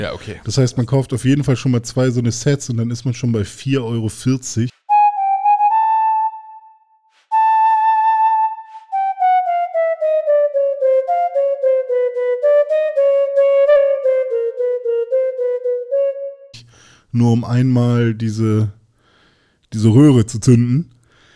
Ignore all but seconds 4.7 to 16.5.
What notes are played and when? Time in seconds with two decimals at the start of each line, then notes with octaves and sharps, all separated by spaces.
4.89 G#5
5.16 G5
5.43 G#5
5.58 G#5
5.70 A5
7.32 A5
8.92 G5
9.20 F#5
9.46 F5
9.74 E5
10.00 D#5
10.26 D5
10.54 C#5
10.80 C5
11.08 F5
11.34 C#5
11.62 C5
11.88 B4
12.15 B4
12.42 D5
12.69 D#5
12.96 C#5
13.36 C#5
13.67 D5
13.76 C#5
14.03 C5
14.30 A#4
14.57 B4
14.84 A#4
15.11 C5
15.37 B4
15.64 B4
15.90 C#5